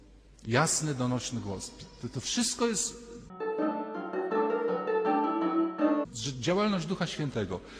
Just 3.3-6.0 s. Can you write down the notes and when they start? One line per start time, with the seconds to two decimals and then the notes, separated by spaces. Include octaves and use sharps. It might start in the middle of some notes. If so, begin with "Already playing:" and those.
Already playing: F#3
3.40 A4
3.58 D4 D#4
3.62 A3
3.94 F#3 F4
4.13 F#4
4.31 A3 A4
4.35 D4
4.50 A#4
4.68 F#3 B4
4.87 A4
5.05 A3 D4 G4
5.24 E4
5.41 F#3 E4
5.78 A3 D4 D#4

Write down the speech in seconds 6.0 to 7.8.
działalność Ducha Świętego.